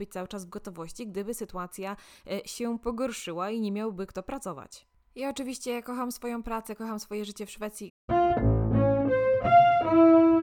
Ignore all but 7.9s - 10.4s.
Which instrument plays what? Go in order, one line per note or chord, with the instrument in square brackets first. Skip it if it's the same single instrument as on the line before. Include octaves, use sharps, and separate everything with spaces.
[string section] F4
A1
C#4
C5
F5
E4